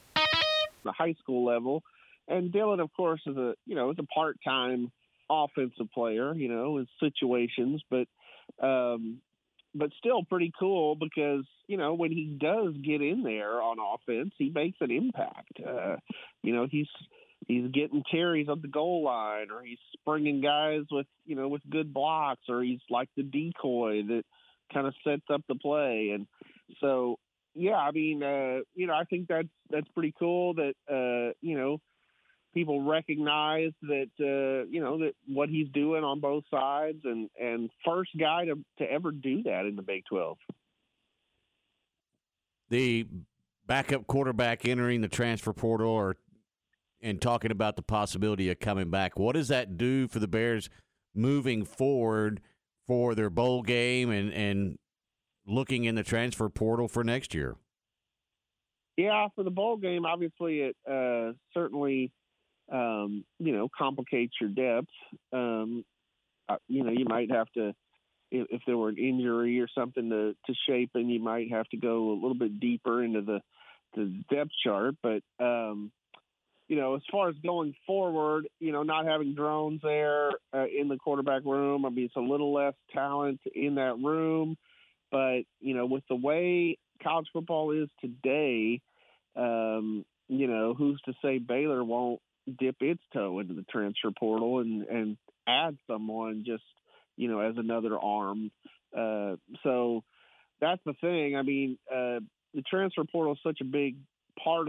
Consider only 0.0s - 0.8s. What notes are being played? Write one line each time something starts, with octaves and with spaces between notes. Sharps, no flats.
D#4
D#5
E4
D#5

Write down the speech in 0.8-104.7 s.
the high school level. And Dylan, of course, is a you know is a part-time offensive player. You know, in situations, but um, but still pretty cool because you know when he does get in there on offense, he makes an impact. Uh, you know, he's he's getting carries on the goal line, or he's springing guys with you know with good blocks, or he's like the decoy that kind of sets up the play. And so, yeah, I mean, uh, you know, I think that's that's pretty cool that uh, you know people recognize that uh, you know that what he's doing on both sides, and and first guy to to ever do that in the Big Twelve. The backup quarterback entering the transfer portal or and talking about the possibility of coming back. What does that do for the Bears moving forward for their bowl game and, and looking in the transfer portal for next year? Yeah, for the bowl game, obviously it uh, certainly um, you know complicates your depth. Um, uh, you know, you might have to if, if there were an injury or something to to shape, and you might have to go a little bit deeper into the the depth chart. But um, you know, as far as going forward, you know, not having Drones there uh, in the quarterback room, I mean, it's a little less talent in that room. But, you know, with the way college football is today, um, you know, who's to say Baylor won't dip its toe into the transfer portal and, and add someone just, you know, as another arm. Uh, so that's the thing. I mean, uh, the transfer portal is such a big part